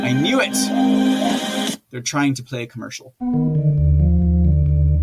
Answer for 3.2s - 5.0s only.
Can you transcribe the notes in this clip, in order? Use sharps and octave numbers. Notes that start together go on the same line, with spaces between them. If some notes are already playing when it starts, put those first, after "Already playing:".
Already playing: B3
D#3
D3
D#2
F3
D#2
D3
D#2